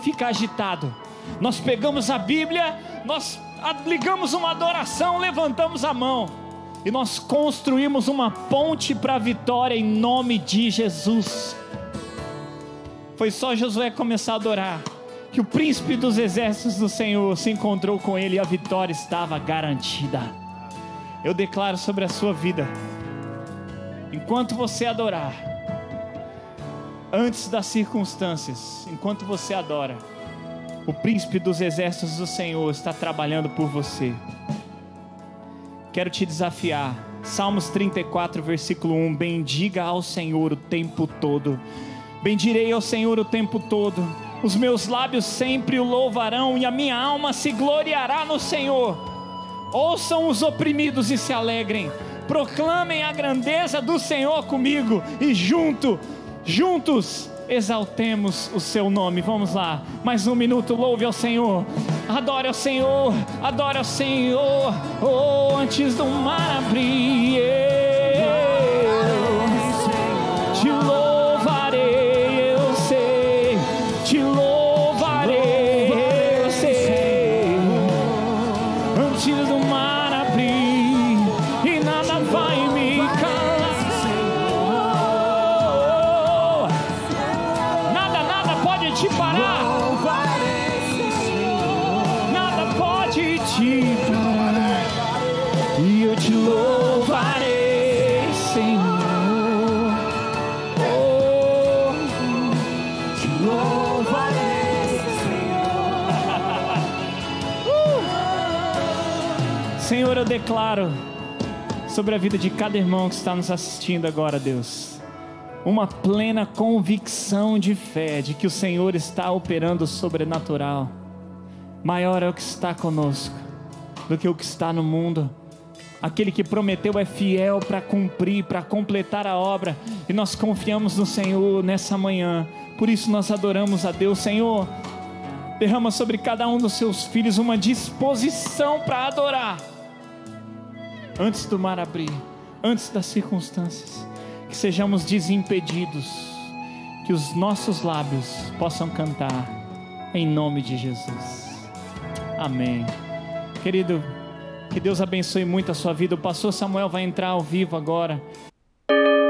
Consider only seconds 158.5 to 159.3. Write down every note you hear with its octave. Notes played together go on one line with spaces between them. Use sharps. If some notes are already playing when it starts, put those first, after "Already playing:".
C#4 G#4 D5
D5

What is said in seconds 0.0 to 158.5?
fica agitado, nós pegamos a Bíblia, nós ligamos uma adoração, levantamos a mão e nós construímos uma ponte para a vitória em nome de Jesus. Foi só Josué começar a adorar que o príncipe dos exércitos do Senhor se encontrou com ele e a vitória estava garantida. Eu declaro sobre a sua vida, enquanto você adorar, antes das circunstâncias, enquanto você adora, o príncipe dos exércitos do Senhor está trabalhando por você. Quero te desafiar. Salmos 34, versículo 1: Bendiga ao Senhor o tempo todo. Bendirei ao Senhor o tempo todo. Os meus lábios sempre o louvarão e a minha alma se gloriará no Senhor. Ouçam os oprimidos e se alegrem. Proclamem a grandeza do Senhor comigo e junto, juntos exaltemos o seu nome. Vamos lá, mais um minuto, louve ao Senhor. Adore ao Senhor, adore ao Senhor. Oh, antes do mar abrir, pode te parar. Nada pode te parar. E eu te louvarei, Senhor. Oh, te louvarei, Senhor. Senhor, eu declaro sobre a vida de cada irmão que está nos assistindo agora, Deus uma plena convicção de fé de que o Senhor está operando sobrenatural. Maior é o que está conosco do que o que está no mundo. Aquele que prometeu é fiel para cumprir, para completar a obra, e nós confiamos no Senhor nessa manhã. Por isso nós adoramos a Deus, Senhor. Derrama sobre cada um dos seus filhos uma disposição para adorar. Antes do mar abrir, antes das circunstâncias que sejamos desimpedidos, que os nossos lábios possam cantar em nome de Jesus. Amém. Querido, que Deus abençoe muito a sua vida. O pastor Samuel vai entrar ao vivo agora.